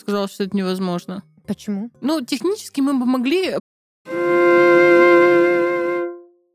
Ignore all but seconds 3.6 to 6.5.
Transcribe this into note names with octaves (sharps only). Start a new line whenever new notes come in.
F4 C5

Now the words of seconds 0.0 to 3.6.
сказала, что это невозможно. Почему? Ну, технически мы бы могли